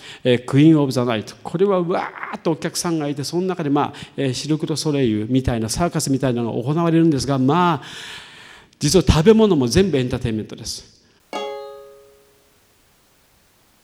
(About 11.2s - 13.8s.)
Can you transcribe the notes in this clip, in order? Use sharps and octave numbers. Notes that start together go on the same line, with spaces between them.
G#4 C#5